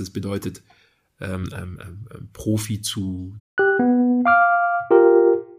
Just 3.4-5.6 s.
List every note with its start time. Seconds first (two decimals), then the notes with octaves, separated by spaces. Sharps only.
3.58 G4 F#6
3.79 B3
4.25 F5 D6 F6
4.91 F4 G4 A#4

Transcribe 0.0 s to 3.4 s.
es bedeutet, ähm, ähm, ähm, ähm Profi zu,